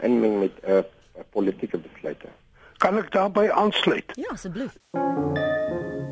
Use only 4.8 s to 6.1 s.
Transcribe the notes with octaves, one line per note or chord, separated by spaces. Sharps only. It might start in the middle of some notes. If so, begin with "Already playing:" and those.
F3 C#4
F2 D3
D#5 A6
D#2 F3
C#3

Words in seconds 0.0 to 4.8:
inmeng met 'n uh, politieke besluite. Kan ek daarbey aansluit? Ja, asseblief.